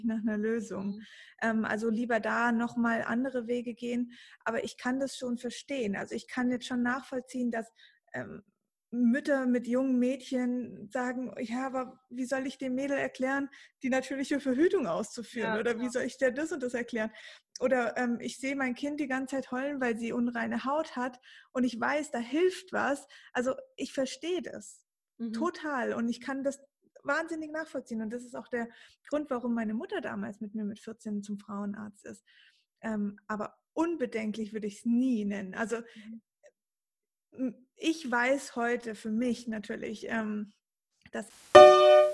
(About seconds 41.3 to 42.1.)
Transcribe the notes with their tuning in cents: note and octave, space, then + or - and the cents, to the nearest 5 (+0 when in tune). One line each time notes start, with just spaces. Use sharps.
F#4 +0 D5 +40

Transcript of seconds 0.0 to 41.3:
nach einer Lösung. Mhm. Ähm, also lieber da nochmal andere Wege gehen. Aber ich kann das schon verstehen. Also ich kann jetzt schon nachvollziehen, dass ähm, Mütter mit jungen Mädchen sagen, ja, aber wie soll ich dem Mädel erklären, die natürliche Verhütung auszuführen? Ja, Oder wie soll ich dir das und das erklären? Oder ähm, ich sehe mein Kind die ganze Zeit heulen, weil sie unreine Haut hat und ich weiß, da hilft was. Also ich verstehe das mhm. total und ich kann das wahnsinnig nachvollziehen. Und das ist auch der Grund, warum meine Mutter damals mit mir mit 14 zum Frauenarzt ist. Ähm, aber unbedenklich würde ich es nie nennen. Also mhm ich weiß heute für mich natürlich, ähm, dass